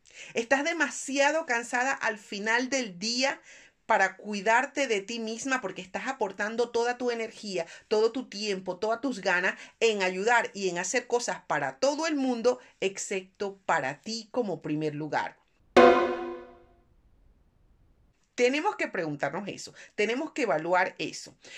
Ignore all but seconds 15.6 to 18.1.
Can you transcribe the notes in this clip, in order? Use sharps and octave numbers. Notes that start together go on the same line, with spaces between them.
B3 F4 B4